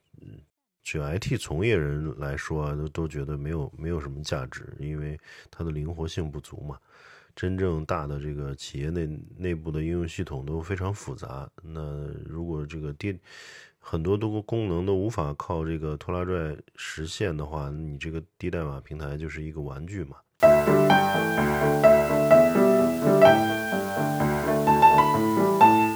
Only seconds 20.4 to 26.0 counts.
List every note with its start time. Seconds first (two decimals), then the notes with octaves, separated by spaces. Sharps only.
20.43 D2 E5
20.66 D3 G3
20.90 G2 G5
21.14 E3 A3
21.37 D2
21.61 D3 A3
21.84 D2 E5
22.08 D3 A3
22.31 E2 E5
22.55 B2 G3
22.79 E2
23.02 D3 G3
23.22 E5
23.25 A2 G5
23.49 A3
23.72 G2
23.96 D3 A3
24.20 D2
24.43 D3 A3
24.67 D2 A5
24.82 A5
24.90 D3 A3
24.98 B5
25.14 A2
25.37 E3 G3
25.61 A2 A5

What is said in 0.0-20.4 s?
这个 IT 从业人来说啊，都都觉得没有没有什么价值，因为 它的灵活性不足嘛。真正大的这个企业内内部的应用系统都非常复杂，那如果这个低很多多个功能都无法靠这个拖拉拽实现的话，你这个低代码平台就是一个玩具嘛，